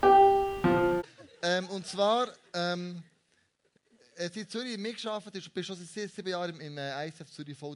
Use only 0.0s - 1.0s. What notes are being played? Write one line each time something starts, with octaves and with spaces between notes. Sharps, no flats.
G4
F3